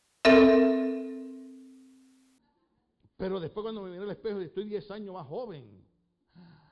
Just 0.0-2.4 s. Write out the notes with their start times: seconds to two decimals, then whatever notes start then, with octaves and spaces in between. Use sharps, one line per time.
0.25 C4 A4 A#4 E5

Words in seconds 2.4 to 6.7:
Pero después cuando me miré el espejo, estoy 10 años más joven.